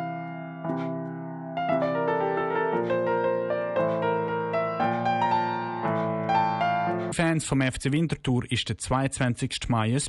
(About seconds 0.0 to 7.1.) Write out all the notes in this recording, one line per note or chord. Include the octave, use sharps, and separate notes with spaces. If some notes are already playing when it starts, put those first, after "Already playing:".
Already playing: C3 E3 F5
C3 E3
F5
C3 E3 E5
D5
A#4
A4
G4
A4
A#4
A4
A#2 F3 A#4
C5
A#4
C5
D5
A2 E3 C5
A#4
A#4
E5
A#2 F3 G5
G5
A#5
A5
A2 E3
G5
A5
F5
A2 F3